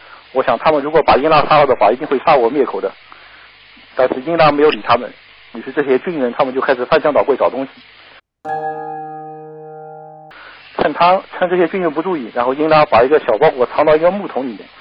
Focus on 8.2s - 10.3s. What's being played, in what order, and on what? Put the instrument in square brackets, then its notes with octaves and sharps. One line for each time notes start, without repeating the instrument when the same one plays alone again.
[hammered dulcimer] D#3 G#5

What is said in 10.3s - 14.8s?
趁他趁这些军人不注意，然后应当把一个小包裹藏到一个木桶里面，